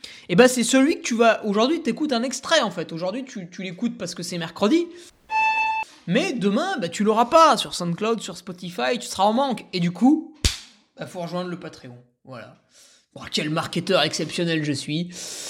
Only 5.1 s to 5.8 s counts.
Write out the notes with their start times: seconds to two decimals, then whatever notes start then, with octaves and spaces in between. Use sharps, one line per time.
5.31 A5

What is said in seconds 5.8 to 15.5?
mais demain bah, tu l'auras pas sur SoundCloud, sur Spotify, tu seras en manque. Et du coup, bah, faut rejoindre le Patreon. Voilà. Oh, quel marketeur exceptionnel je suis.